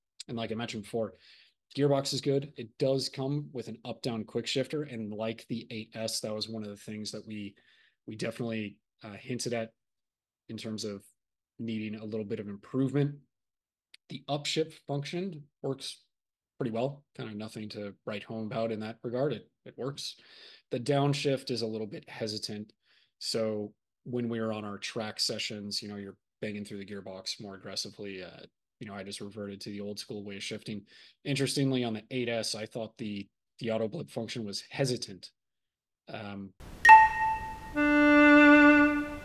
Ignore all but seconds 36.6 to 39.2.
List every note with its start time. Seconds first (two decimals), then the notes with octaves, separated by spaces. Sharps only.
36.85 A5 A#6
37.75 D4